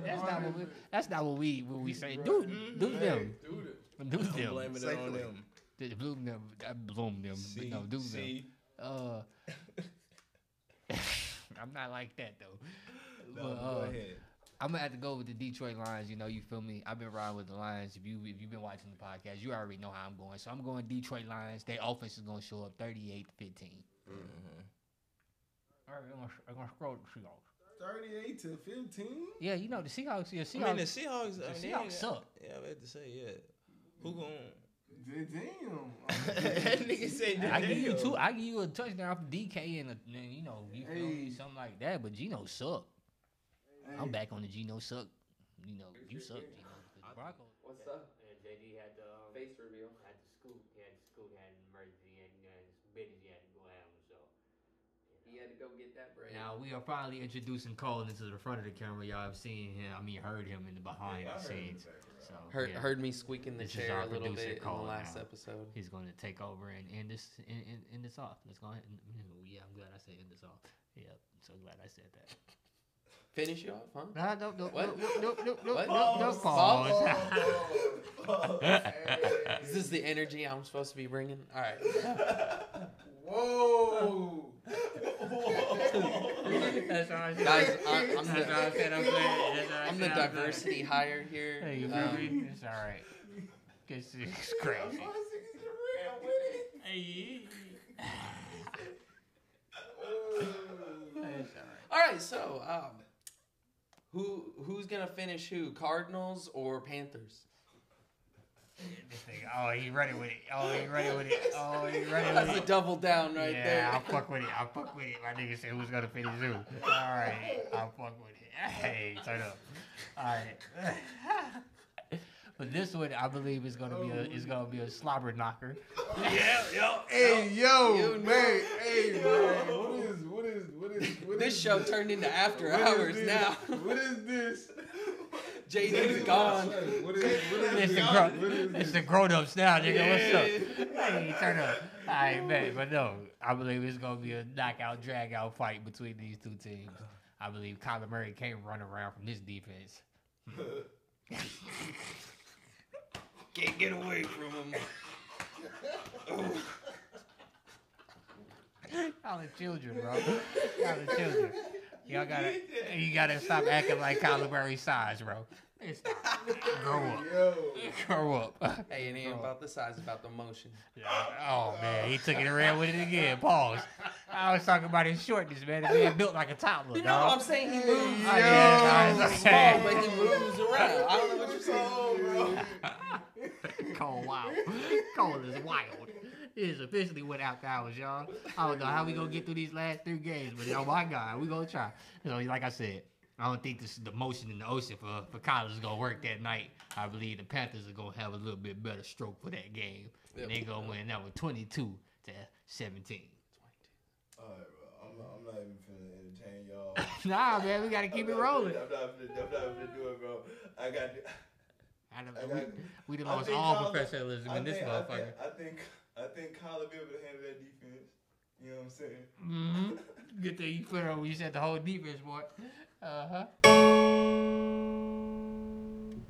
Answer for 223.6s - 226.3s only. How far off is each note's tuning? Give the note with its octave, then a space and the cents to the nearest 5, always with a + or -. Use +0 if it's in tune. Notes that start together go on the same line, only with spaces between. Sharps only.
A3 -25 C#5 +25 C#6 +0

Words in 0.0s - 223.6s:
That's not what we. That's not what we. What we say. Do do them. Do I'm them. blaming it on Safely. them. The bloom them. I bloom them. but See, no, do them. see, Uh, I'm not like that though. no, But, go uh, ahead. I'm gonna have to go with the Detroit Lions. You know, you feel me? I've been riding with the Lions. If you if you've been watching the podcast, you already know how I'm going. So I'm going Detroit Lions. Their offense is gonna show up 38 15. All right, I'm gonna, I'm gonna scroll the Seahawks. Thirty-eight to fifteen. Yeah, you know the Seahawks. Yeah, Seahawks. I mean the Seahawks. I the mean, Seahawks ain't- suck. Yeah, I had to say yeah. Who going? Damn. that nigga said I give you damn. two. I give you a touchdown for DK and, a, and you know you feel me Hey. something like that. But Gino suck. Hey, I'm back on the Gino suck. You know you suck, Gino. 'cause The Broncos. What's up? And JD had the um, Face reveal. had to scoot. He had to scoot. Had an emergency and you know, his business he had to go handle. So He had to go get that bread. Now we are finally introducing Cole into the front of the camera. Y'all have seen him. I mean, heard him in the behind the scenes. So Heard, yeah, heard me squeaking the This is chair our a little producer, bit in the last now. episode. he's going to take over and end this end, end, end this off. Let's go ahead. And, yeah, I'm glad I said end this off. Yeah, so glad I said that. Finish you off, huh? No, no, no, What? no, no, no, no, What? no, no, pause. Is this the energy I'm supposed to be bringing? All right. Whoa. That's all I said. Guys, I, I'm That's all I the, said. I'm glad. That's all I I'm said, the I'm glad. diversity hire here. Hey, you feel Um, me? It's all right. It's, it's crazy. Hey. It's all right. All right, so um, who who's gonna finish who? Cardinals or Panthers? Oh, he ready with it. Oh, he ready with it. Oh, he ready That's with a it. double down right yeah, there. I'll fuck with it. I'll fuck with it. My nigga said who's gonna finish who. All right, I'll fuck with it. Hey, turn up. All right. But this one, I believe, is gonna be a is gonna be a slobber knocker. Yeah, yo, hey yo, You know. man. Hey man. What is what is what is what This is show turned into after what is hours now. What is this? JD's gone. What is what is It's the this? grown, What is it's this? the grown ups now, nigga. What's up? Hey, turn up. All right, man. But no, I believe it's gonna be a knockout, drag out fight between these two teams. I believe Kyler Murray can't run around from this defense. Can't get away from him. Y'all are children, bro. Y'all are children. Y'all gotta, you gotta stop acting like Kyler Murray size, bro. It's not. Grow up. Yo. Grow up. Hey, it ain't about the size, about the motion. Oh man, he took it around with it again. Pause. I was talking about his shortness, man. The man built like a toddler, You know, what I'm saying he moves. Oh, yeah, He's guys, small, okay. but he moves around. I don't know what you're saying. Cole wild. Cole is wild. It is officially without hours, y'all. I don't know how we gonna get through these last three games, but oh my god, we gonna try. You know, like I said, I don't think this the motion in the ocean for for college is gonna work that night. I believe the Panthers are gonna have a little bit better stroke for that game, and they gonna win that one 22 to 17. Alright, bro. I'm not, I'm not even finna entertain y'all. nah, man, we gotta keep it rolling. I'm not finna, I'm not finna do it, bro. I got. I don't I got- we, we lost all Kyler- professionalism I in this motherfucker. I think, I think, I think Kyle will be able to handle that defense. You know what I'm saying? Mm-hmm. Good thing you put on when you said the whole defense, boy. Uh huh.